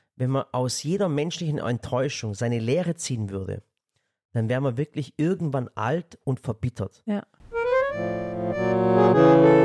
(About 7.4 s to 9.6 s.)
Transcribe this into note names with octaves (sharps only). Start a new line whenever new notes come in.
A#4
B4
C5
C#5
A2 F3 D5
A#2 F#3 D5
G#4
C#3 E3 G#4
A4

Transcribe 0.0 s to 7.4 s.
wenn man aus jeder menschlichen Enttäuschung seine Lehre ziehen würde, dann wäre man wirklich irgendwann alt und verbittert Ja.